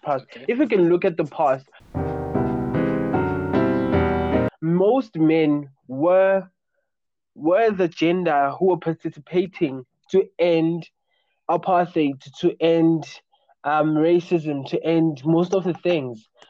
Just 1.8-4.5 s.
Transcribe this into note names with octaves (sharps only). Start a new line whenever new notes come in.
E2 C3 D#3
C#2 B2 G3 B3 E4
C3 E3 G#3 C4
F#2 D3 F#3
B2 G3 C4 E4
E2 B2 G3
A#2 G3 C4 D#4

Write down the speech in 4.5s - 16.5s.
most men were were the gender who were participating to end apartheid, to end um, racism, to end most of the things,